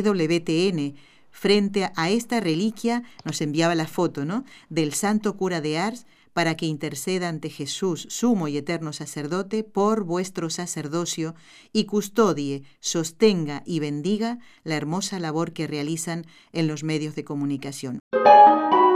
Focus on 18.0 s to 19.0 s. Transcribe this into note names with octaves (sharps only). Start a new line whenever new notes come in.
G#4 C5
D5 G#5
D#4
F#4 G5 B5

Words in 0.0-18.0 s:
EWTN, frente a esta reliquia, nos enviaba la foto, ¿no? Del santo cura de Ars, para que interceda ante Jesús, sumo y eterno sacerdote, por vuestro sacerdocio y custodie, sostenga y bendiga la hermosa labor que realizan en los medios de comunicación.